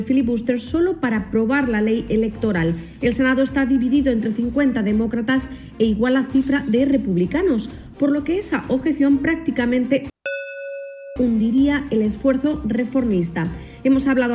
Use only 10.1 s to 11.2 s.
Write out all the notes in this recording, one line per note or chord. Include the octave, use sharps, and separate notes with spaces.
C#5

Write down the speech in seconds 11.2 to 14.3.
hundiría el esfuerzo reformista. Hemos hablado